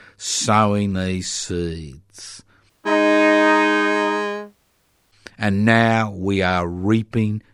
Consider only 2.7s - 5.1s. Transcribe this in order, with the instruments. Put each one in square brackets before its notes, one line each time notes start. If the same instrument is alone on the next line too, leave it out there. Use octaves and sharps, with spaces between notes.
[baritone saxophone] G#3 [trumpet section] D#4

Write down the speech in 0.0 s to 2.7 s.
sowing these seeds.